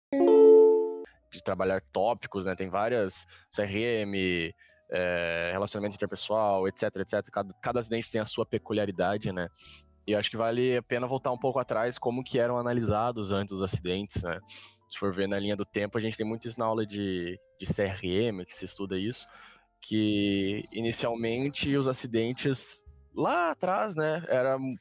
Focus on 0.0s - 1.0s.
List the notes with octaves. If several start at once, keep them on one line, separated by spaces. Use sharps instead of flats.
C#4
F4
A4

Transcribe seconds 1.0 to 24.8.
de trabalhar tópicos, né? Tem várias CRM, é, relacionamento interpessoal, etc, etc. Cada, cada acidente tem a sua peculiaridade, né? E acho que vale a pena voltar um pouco atrás como que eram analisados antes os acidentes, né? Se for ver na linha do tempo, a gente tem muito isso na aula de, de CRM, que se estuda isso, que inicialmente os acidentes lá atrás, né, era